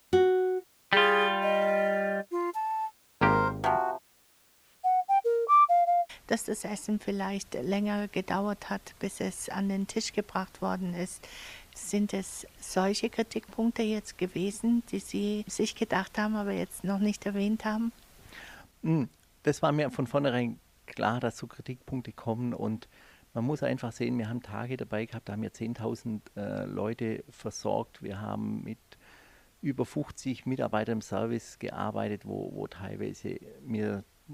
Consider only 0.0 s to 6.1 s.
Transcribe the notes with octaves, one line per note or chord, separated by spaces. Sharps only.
F#4
G3 F4 G#4
D#5
F4
A5
G#1 A#3 G4 A#4 C5
C3 F3 F#4
F#5
G5
A#4
D6
F5
F5